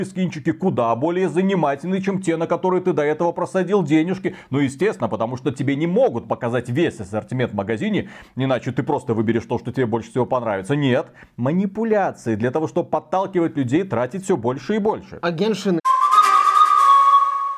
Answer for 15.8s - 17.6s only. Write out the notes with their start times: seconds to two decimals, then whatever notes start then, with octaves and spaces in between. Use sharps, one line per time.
15.85 C6
15.90 C#6
16.01 D6
16.12 D#6
16.23 D6
16.34 C#6
16.44 D6
16.55 D#6
16.66 D6
16.77 C#6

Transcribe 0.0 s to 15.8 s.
скинчики, куда более занимательные, чем те, на которые ты до этого просадил денежки. Ну, естественно, потому что тебе не могут показать весь ассортимент в магазине, иначе ты просто выберешь то, что тебе больше всего понравится. Нет, манипуляции для того, чтобы подталкивать людей тратить все больше и больше. А Genshin